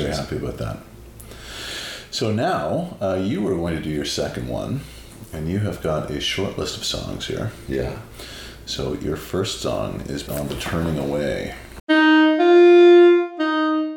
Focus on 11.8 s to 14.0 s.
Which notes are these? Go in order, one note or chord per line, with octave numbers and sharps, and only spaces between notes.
D#4
F4
D#4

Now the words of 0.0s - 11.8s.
Very happy about that. So now uh, you were going to do your second one, and you have got a short list of songs here. Yeah. So your first song is on the Turning Away.